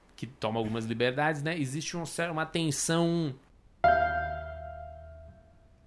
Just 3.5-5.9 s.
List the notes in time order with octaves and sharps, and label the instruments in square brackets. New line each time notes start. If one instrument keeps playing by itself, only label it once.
[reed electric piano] D#2 E5 G6 [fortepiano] F5